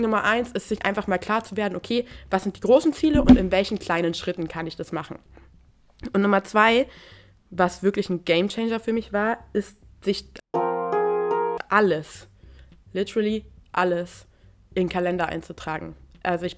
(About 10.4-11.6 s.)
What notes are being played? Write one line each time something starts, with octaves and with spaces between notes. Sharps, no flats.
F3 C4 F4 A#4
G#4
A#4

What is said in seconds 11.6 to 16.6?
alles, literally alles, in Kalender einzutragen. Also ich